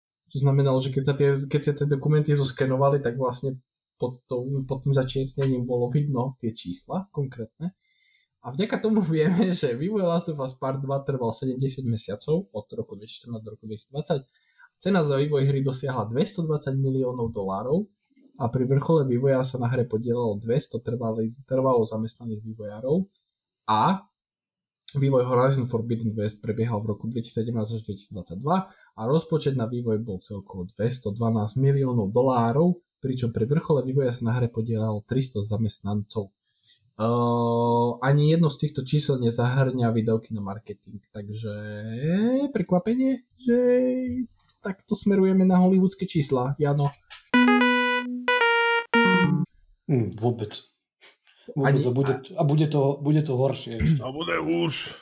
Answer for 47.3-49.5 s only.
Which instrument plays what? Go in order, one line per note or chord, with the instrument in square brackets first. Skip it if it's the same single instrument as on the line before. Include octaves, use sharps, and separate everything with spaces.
[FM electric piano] B3 [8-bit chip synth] B4
[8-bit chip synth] G#4
B4
B4
A#4
[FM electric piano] A#3 [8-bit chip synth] A#4
[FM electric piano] F#3
F3
D3